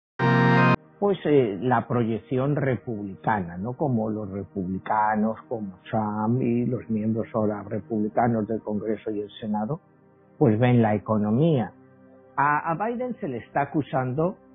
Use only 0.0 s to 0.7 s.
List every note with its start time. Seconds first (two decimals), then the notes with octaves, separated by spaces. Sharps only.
0.19 C3 F3 A#3 G4 A#4
0.52 F5
0.57 C5 D#5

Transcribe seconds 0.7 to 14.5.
pues eh, la proyección republicana, ¿no? Como los republicanos, como Trump y los miembros ahora republicanos del Congreso y el Senado, pues ven la economía. A, Biden se le está acusando